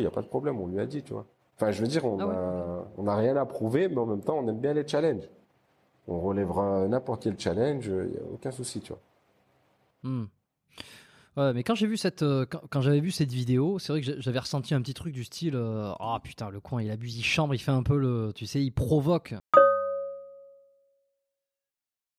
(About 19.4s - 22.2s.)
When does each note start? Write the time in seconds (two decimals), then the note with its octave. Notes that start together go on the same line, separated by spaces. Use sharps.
19.54 C#5 D#6